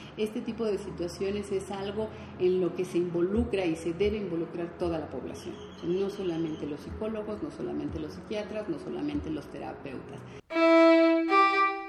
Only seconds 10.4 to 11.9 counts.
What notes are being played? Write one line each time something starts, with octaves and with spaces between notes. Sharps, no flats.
E4
G4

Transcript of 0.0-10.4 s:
este tipo de situaciones es algo en lo que se involucra y se debe involucrar toda la población, no solamente los psicólogos, no solamente los psiquiatras, no solamente los terapeutas.